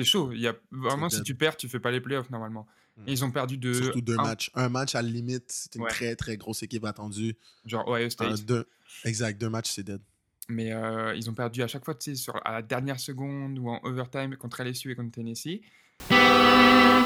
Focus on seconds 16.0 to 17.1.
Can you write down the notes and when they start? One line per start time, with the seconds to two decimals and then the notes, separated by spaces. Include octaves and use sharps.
16.12 G#2 B3 G4 E6